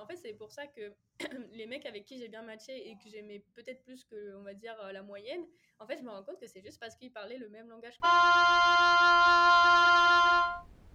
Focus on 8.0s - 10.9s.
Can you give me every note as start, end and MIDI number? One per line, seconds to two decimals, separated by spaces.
8.04 10.58 77
8.04 10.58 84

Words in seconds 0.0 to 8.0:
en fait, c'est pour ça que les mecs avec qui j'ai bien matché et que j'aimais peut-être plus que, on va dire, la moyenne, en fait, je me rends compte que c'est juste parce qu'ils parlaient le même langage